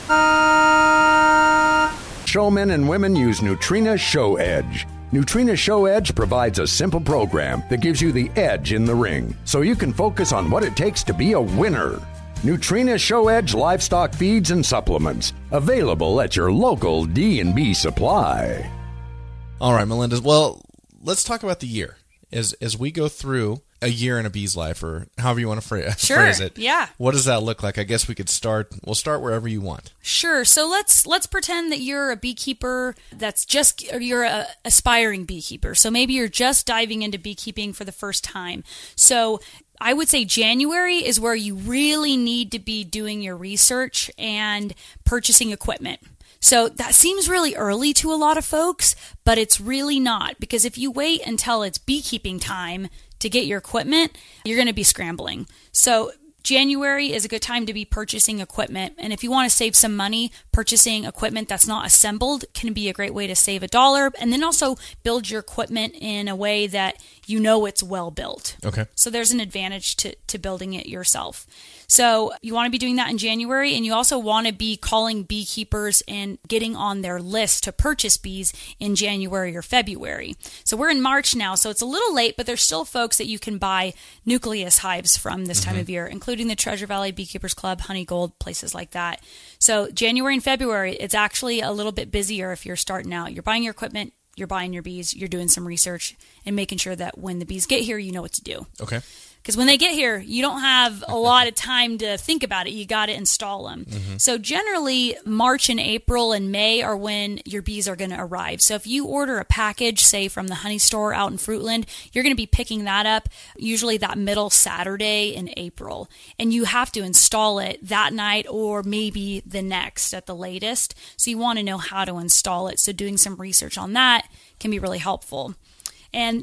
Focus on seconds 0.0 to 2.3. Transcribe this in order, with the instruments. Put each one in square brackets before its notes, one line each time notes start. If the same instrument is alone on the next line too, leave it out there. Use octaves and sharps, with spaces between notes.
[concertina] D#4 F6